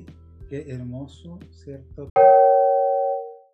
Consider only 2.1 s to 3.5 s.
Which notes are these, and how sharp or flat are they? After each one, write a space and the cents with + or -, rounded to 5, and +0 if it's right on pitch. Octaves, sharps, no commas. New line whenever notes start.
A#4 +0 C#5 +0 G5 -35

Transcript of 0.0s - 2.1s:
Qué, hermoso, ¿cierto?